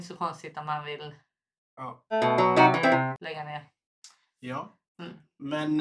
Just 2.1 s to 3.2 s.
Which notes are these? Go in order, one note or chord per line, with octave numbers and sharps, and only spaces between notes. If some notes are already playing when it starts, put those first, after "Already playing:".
Already playing: A3
B2
F#3
C3 D#4 F#4
E3
C4 E4
C3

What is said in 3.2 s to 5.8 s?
lägga ner. ja. Mm. Men,